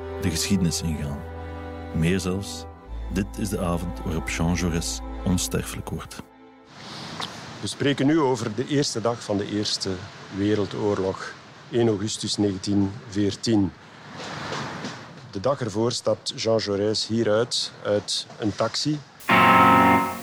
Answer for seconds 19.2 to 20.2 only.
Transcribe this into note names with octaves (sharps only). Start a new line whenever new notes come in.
F#2 A#2 F#3 A#3 C4 C#4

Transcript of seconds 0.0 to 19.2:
de geschiedenis ingaan. Meer zelfs, dit is de avond waarop Jean Jaurès onsterfelijk wordt. We spreken nu over de eerste dag van de Eerste Wereldoorlog. 1 augustus 1914. De dag ervoor stapt Jean Jaurès hieruit uit een taxi